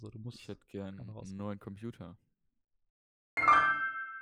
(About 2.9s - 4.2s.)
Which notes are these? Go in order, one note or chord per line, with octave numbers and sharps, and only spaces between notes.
C7
E6
D6
G6